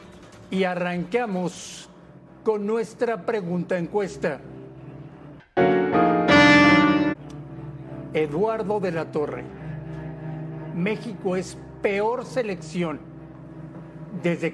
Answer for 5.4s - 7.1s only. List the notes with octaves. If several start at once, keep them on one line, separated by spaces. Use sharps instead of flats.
D3 F#3 A#3 C#4 F#4
A2 F3 A#3 D#4 G#4
F2 C3 D#3 G3 D4
G2 D#3 F#3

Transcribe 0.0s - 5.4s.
y arrancamos con nuestra pregunta encuesta.